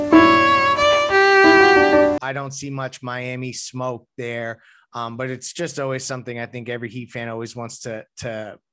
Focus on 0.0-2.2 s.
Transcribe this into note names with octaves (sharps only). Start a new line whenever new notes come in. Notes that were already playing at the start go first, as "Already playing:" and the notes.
Already playing: D4
E4 C#5
D5
G4
E4
F#4
D4
D4